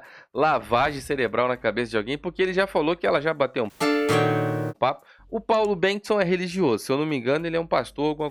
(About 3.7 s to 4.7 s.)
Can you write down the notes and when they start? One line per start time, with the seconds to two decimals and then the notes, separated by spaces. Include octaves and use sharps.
3.80 D4 A4 F5 A5
4.09 A#2 D#3 F#4 C#5 G5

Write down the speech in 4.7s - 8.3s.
papo. O Paulo Benson é religioso, se eu não me engano, ele é um pastor, alguma